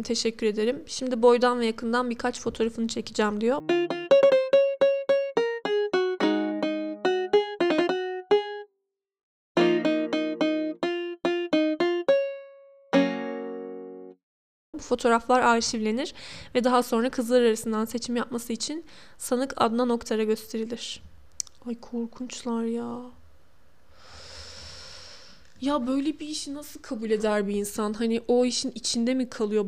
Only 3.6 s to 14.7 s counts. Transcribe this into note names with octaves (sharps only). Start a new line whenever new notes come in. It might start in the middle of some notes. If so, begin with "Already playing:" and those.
Already playing: D#3
F4
F4
C#5
C#5
C5
C#5
C#5
C#5
A#4
G#4
F#4
G#3 D#4 F#4
D#4
F#4
G#4
F4
D#4
F4
F#4
G#4
F3 A#3 D#4 F4
D#4
D#4
D#4
F4
F4
D#4
F4
C#5
F#3 A#3 C#4